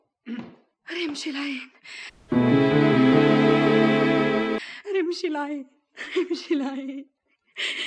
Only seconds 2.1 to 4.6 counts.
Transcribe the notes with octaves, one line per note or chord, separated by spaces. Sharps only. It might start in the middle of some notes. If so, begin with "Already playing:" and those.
B2 A3 C4 E4 G#4
C#3
D3
C3
D3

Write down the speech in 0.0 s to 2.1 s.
رمش العين